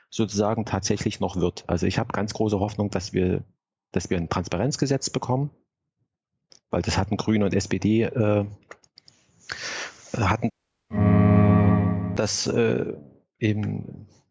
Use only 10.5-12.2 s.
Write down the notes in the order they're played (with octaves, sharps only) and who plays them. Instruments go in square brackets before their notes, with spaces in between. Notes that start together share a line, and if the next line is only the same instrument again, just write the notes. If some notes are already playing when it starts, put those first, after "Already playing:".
[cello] F2 G#2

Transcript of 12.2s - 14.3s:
das äh, im,